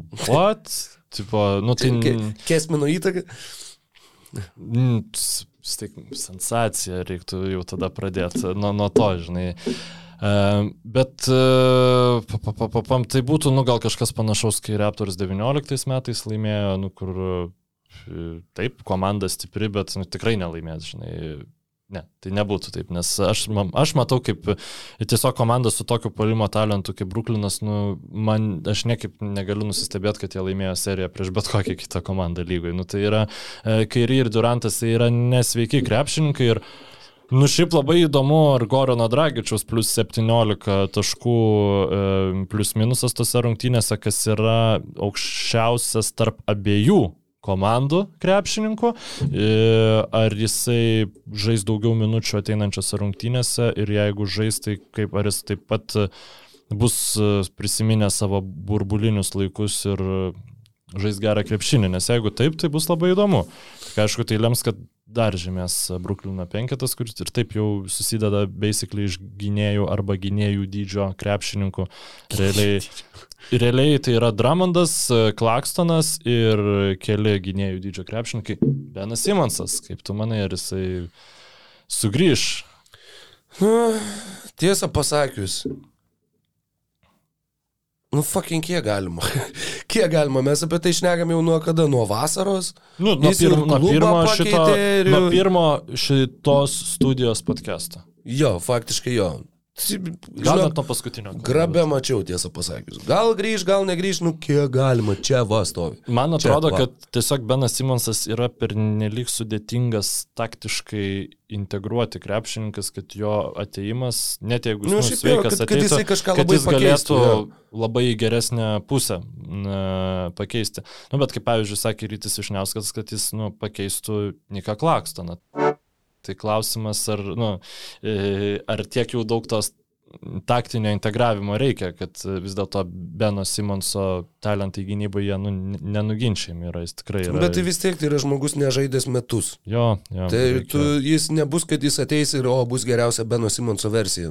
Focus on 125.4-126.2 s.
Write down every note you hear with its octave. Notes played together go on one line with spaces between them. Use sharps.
D3 F#3 A3 D4 A4